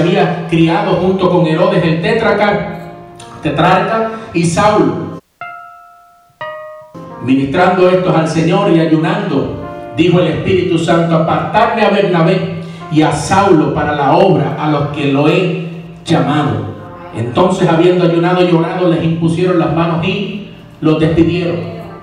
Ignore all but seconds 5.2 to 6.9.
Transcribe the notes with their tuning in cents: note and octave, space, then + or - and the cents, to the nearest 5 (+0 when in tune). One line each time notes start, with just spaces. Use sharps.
F5 +0 E6 +0
D#5 -15 A#5 +45 C#6 -20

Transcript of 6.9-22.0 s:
ministrando estos al Señor y ayunando, dijo el Espíritu Santo, apartarme a Bernabé y a Saulo para la obra a los que lo he llamado. Entonces, habiendo ayunado y orado, les impusieron las manos y los despidieron.